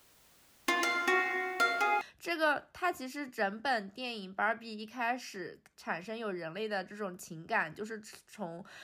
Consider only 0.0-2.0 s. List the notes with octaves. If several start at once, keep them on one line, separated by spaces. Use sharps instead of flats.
F4
F5
F#4
F5
G#4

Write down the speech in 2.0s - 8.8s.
这个它其实整本电影芭比一开始产生有人类的这种情感，就是从